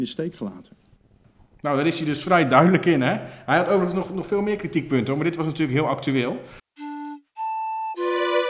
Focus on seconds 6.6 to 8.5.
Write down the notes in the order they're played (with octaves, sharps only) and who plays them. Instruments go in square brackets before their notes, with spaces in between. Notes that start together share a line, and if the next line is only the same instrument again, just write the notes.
[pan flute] D4
A5
[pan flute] F4 [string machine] B4 D5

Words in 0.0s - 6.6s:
de steek gelaten. Nou, daar is hij dus vrij duidelijk in. Hè? Hij had overigens nog, nog veel meer kritiekpunten, maar dit was natuurlijk heel actueel.